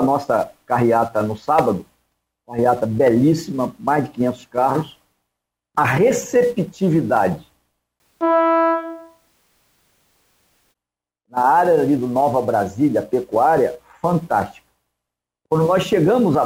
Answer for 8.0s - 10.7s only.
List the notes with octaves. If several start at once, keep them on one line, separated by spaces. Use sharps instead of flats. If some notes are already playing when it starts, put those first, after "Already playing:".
E4